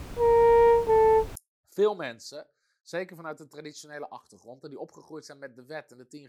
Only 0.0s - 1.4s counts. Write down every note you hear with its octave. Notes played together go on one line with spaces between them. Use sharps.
A#4
A4